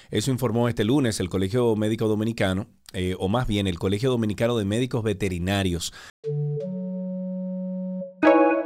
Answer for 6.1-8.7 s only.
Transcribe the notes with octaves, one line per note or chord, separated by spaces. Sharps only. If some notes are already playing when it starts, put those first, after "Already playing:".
D3
F#3
D#4 E4 B4 C#5 G#5